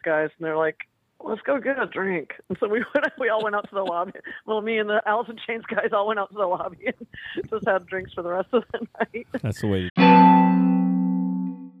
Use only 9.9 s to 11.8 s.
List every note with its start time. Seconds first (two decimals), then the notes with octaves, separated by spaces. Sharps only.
9.97 F#3 C4 B4 A5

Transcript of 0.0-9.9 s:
guys and they're like, Let's go get a drink. And so we went we all went out to the lobby. Well me and the Alice in Chains guys all went out to the lobby and just had drinks for the rest of the night. That's the way to